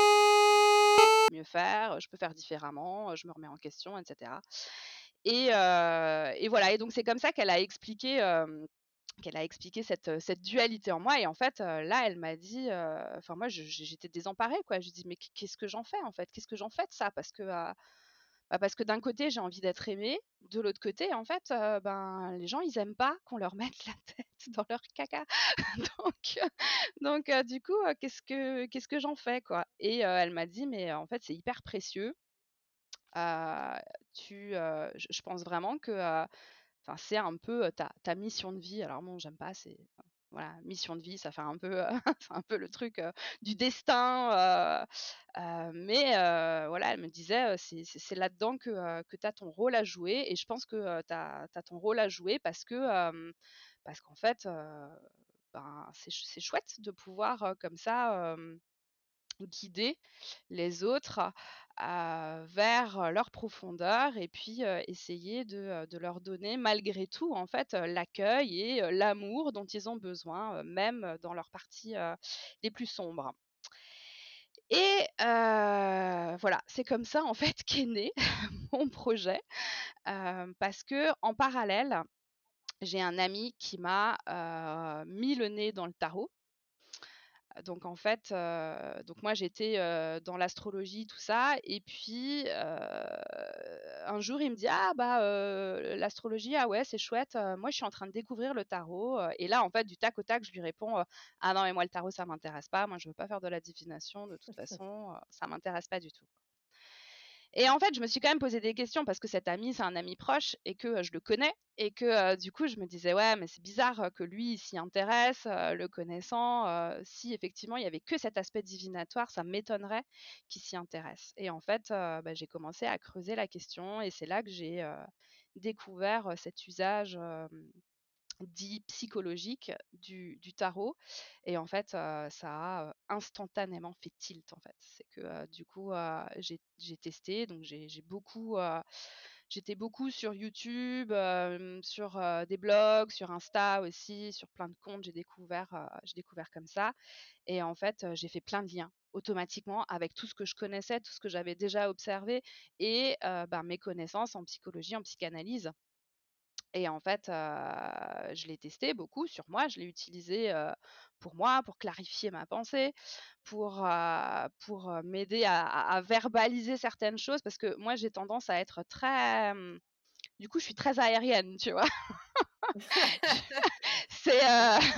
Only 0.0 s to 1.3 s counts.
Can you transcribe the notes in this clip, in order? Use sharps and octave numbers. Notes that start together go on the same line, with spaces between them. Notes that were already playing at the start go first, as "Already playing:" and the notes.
Already playing: G#4
A4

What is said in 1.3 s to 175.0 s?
mieux faire, je peux faire différemment, je me remets en question, etc. Et, euh, et, voilà, et donc c'est comme ça qu'elle a expliqué euh, qu'elle a expliqué cette, cette, dualité en moi. Et en fait, euh, là, elle m'a dit, enfin moi, j'étais désemparée, quoi. Je dis, mais qu'est-ce que j'en fais en fait? Qu'est-ce que j'en fais de ça? Parce que bah parce que d'un côté, j'ai envie d'être aimée, de l'autre côté, en fait, ben les gens, ils aiment pas qu'on leur mette la tête dans leur caca. donc, donc du coup, qu'est-ce que qu'est-ce que j'en fais, quoi? Et elle m'a dit, mais en fait, c'est hyper précieux je pense vraiment que c'est un peu ta, mission de vie. Alors bon, j'aime pas, c'est voilà, mission de vie, ça fait un peu, c'est un peu le truc du destin. mais voilà, elle me disait, c'est là-dedans que, que tu as ton rôle à jouer. Et je pense que tu as, ton rôle à jouer parce que, parce qu'en fait, ben, c'est chouette de pouvoir comme ça guider les autres vers leur profondeur et puis essayer de, de, leur donner malgré tout en fait l'accueil et l'amour dont ils ont besoin même dans leurs parties les plus sombres. Et voilà, c'est comme ça en fait qu'est né mon projet parce que en parallèle, j'ai un ami qui m'a mis le nez dans le tarot Donc en fait, heu, donc moi j'étais, heu, dans l'astrologie tout ça et puis, heu, un jour il me dit: «Ah bah, l'astrologie, ah ouais c'est chouette, moi je suis en train de découvrir le tarot», et là en fait du tac au tac je lui réponds, «Ah non mais moi le tarot ça m'intéresse pas, moi je veux pas faire de la divination de toute façon, ça m'intéresse pas du tout». Et en fait, je me suis quand même posé des questions parce que cet ami, c'est un ami proche et que, heu, je le connais et que, heu, du coup, je me disais: «Ouais, mais c'est bizarre, heu, que lui, s'y intéresse, le connaissant, si effectivement il y avait que cet aspect divinatoire, ça m'étonnerait qu'il s'y intéresse» et en fait, bah, j'ai commencé à creuser la question et c'est là que j'ai, découvert, cet usage, dit psychologique du tarot et en fait, ça a, instantanément fait tilt, en fait. C'est que, du coup, j'ai testé donc j'ai beaucoup, j'étais beaucoup sur YouTube, sur, des blogs, sur Insta aussi, sur plein de comptes. J'ai découvert, j'ai découvert comme ça et en fait, j'ai fait plein de liens automatiquement avec tout ce que je connaissais, tout ce que j'avais déjà observé et bah, mes connaissances en psychologie, en psychanalyse. Et en fait, je l'ai testé beaucoup sur moi, je l'ai utilisé, pour moi, pour clarifier ma pensée, pour, pour, m'aider à verbaliser certaines choses parce que moi j'ai tendance à être très, mmh, du coup je suis très aérienne, tu vois? C'est,